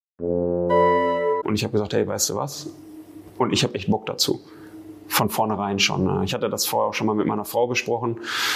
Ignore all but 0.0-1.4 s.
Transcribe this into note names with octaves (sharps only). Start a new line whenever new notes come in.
F2
A4 D5 B5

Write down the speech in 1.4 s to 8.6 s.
Und ich habe gesagt, hey, weißt du was? Und ich habe echt Bock dazu. Von vornherein schon. Ne? Ich hatte das vorher auch schon mal mit meiner Frau besprochen.